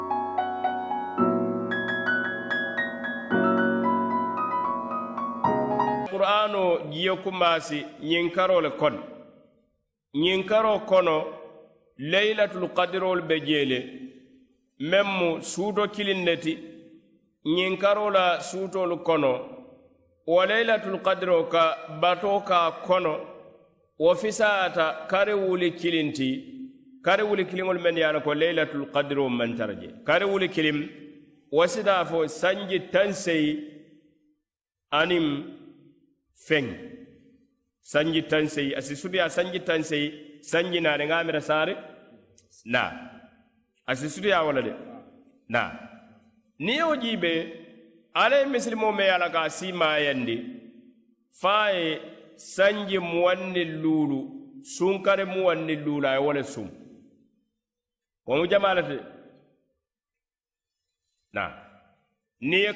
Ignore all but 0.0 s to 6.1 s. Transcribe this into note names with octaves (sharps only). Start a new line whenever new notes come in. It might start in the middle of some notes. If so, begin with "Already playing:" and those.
Already playing: F#2 C#6
G#5
F#5
F#5
G#5
A#2 F#3 B3 E4 E6
G#6
G#6
F#6
G#6
G#6
A#6
G#6
A#2 F#3 A#3 C#4 E4 F#6
E6
F#6
B5
B5
D#6
B5
C#6
D#6
C#6
C#2 B2 G#3 A#5
G#5
A#5
G#5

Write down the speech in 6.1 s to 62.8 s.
qur'ano jiyo kumaasi ñiŋ karo le kon. Ñiŋ karo kono laylatul qadirol be jee le meŋ mu suuto kiliŋ ne ti ñiŋ karo la suutolu kono wo laylatul qadiro ka bato ka kono wo fisaata kari wuli kiliŋ ti kari wuli kiliŋolu meŋ ye a la ko laylatul qadiro mantara je kari wuli kiliŋ wo sitaa fo sanji taŋ seyi aniŋ feŋ sanji taŋ seyi asi sutiya sanji taŋ seyi sanji naani ŋa mira saari na asi sutiya wo le de? Na niŋ wo jiibe alla ye misilimo me ye a la ka a siimaayandi fo a ye sanji muwaŋ niŋ luulu sunkari muwaŋ niŋ luulu a ye wo le sum. Wo mu jamaa le na niŋ ye